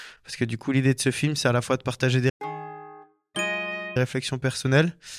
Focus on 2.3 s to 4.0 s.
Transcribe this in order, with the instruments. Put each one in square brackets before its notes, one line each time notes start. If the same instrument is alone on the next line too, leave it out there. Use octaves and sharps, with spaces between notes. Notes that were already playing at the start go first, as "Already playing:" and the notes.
[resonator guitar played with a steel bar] D#3 G#4
[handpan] F#3 F4 [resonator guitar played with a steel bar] G#3 [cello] D#5 [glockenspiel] D#7 G7